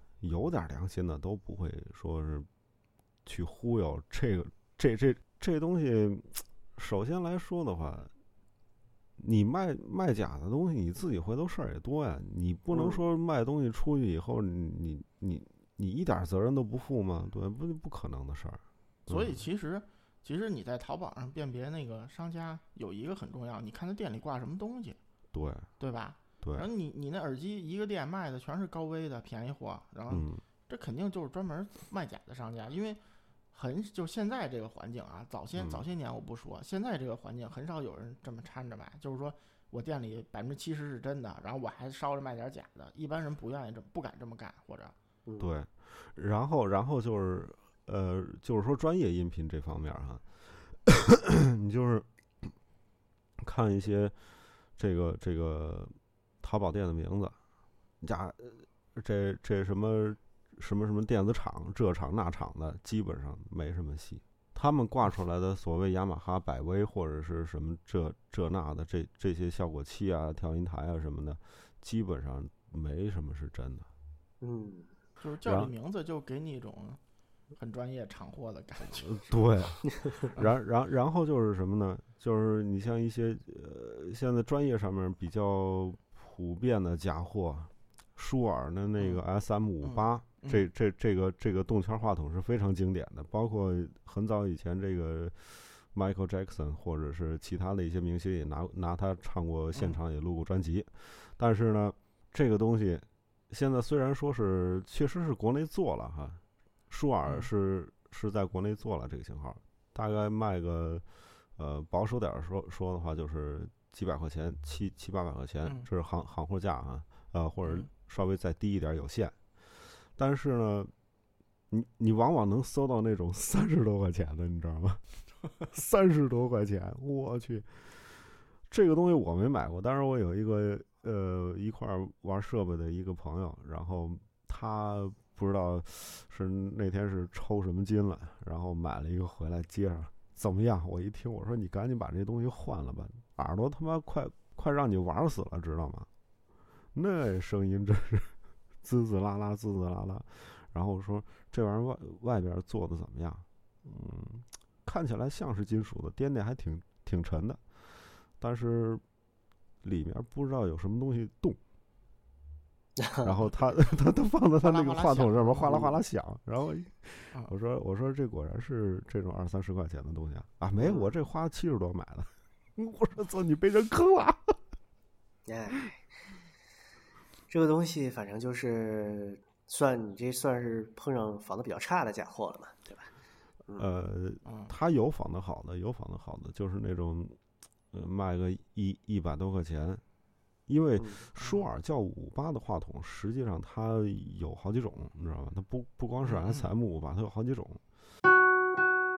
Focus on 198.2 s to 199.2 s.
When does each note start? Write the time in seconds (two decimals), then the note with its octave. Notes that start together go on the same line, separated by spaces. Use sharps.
198.24 F#4
198.77 F#4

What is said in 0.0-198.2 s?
有点良心的都不会说是去忽悠这个这这这东西。首先来说的话，你卖卖假的东西，你自己回头事儿也多呀。你不能嗯说卖东西出去以后，你你你你一点责任都不负吗？对，不不可能的事儿。所以嗯其实其实你在淘宝上辨别那个商家有一个很重要，你看他店里挂什么东西，对对吧？对然后，你你那耳机一个店卖的全是高危的便宜货，然后嗯这肯定就是专门卖假的商家，因为很就现在这个环境啊，早些嗯早些年我不说，现在这个环境很少有人这么掺着卖，就是说我店里百分之七十是真的，然后我还捎着卖点假的，一般人不愿意这不敢这么干，或者嗯，对，然后然后就是呃，就是说专业音频这方面哈，你就是看一些这个这个淘宝店的名字，家这这什么什么什么电子厂这厂那厂的，基本上没什么戏。他们挂出来的所谓雅马哈百威或者是什么这这那的这这些效果器啊、调音台啊什么的，基本上没什么是真的。嗯，就是叫然这名字就给你一种很专业厂货的感觉。对，然 然然后就是什么呢？就是你像一些呃，现在专业上面比较普遍的假货，舒尔的那个 S M 五八，嗯这这这个这个动圈话筒是非常经典的，包括 很早以前这个 Michael Jackson 或者是其他的一些明星也拿拿它唱过现场，也录过专辑。但是呢，这个东西现在虽然说是确实是国内做了哈，舒尔嗯是是在国内做了这个型号，大概卖个呃保守点儿说说的话就是几百块钱，七七八百块钱，嗯这是行行货价啊，呃或者嗯稍微再低一点有限。但是呢，你你往往能搜到那种三十多块钱的，你知道吗？三十多块钱，我去，这个东西我没买过，但是我有一个呃一块儿玩设备的一个朋友，然后他不知道是那天是抽什么筋了，然后买了一个回来接上，怎么样？我一听我说你赶紧把这东西换了吧，耳朵他妈快快让你玩死了，知道吗？那声音真是滋滋啦啦，滋滋啦啦。然后说这玩意儿外外边做的怎么样？嗯，看起来像是金属的，掂掂还挺挺沉的，但是里面不知道有什么东西动。然后他他他放在他那个话筒上面哗啦哗啦响，然后嗯我说我说这果然是这种二三十块钱的东西啊啊没我这花七十多买的，我说操你被人坑了，哎，这个东西反正就是算你这算是碰上仿的比较差的假货了嘛，对吧？呃嗯。他有仿的好的，有仿的好的，就是那种呃卖个一一百多块钱，因为嗯。舒尔叫五八的话筒，实际上它有好几种，你知道吧？它不不光是嗯嗯。S M 五八，它有好几种。